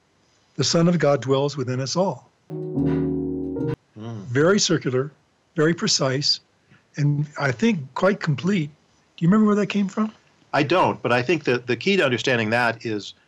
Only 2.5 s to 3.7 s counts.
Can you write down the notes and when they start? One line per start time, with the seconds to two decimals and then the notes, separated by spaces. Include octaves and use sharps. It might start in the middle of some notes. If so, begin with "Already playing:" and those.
Already playing: D#3 F#3
2.74 D#2 C#3 F#3 A#3
3.56 C3 D#3 A#4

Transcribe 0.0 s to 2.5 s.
the Son of God dwells within us all.